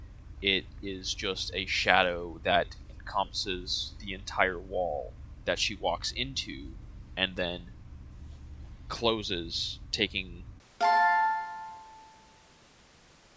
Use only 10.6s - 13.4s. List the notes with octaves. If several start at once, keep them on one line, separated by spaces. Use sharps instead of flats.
F5 A5 C6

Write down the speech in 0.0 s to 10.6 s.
it is just a shadow that encompasses the entire wall that she walks into and then closes, taking